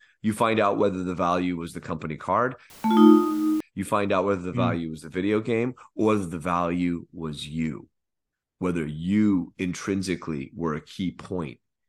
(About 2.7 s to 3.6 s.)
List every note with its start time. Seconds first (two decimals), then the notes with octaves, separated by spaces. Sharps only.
2.84 A3
2.91 F4
2.97 D#4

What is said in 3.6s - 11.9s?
You find out whether the Mm. value was the video game or whether the value was you, whether you intrinsically were a key point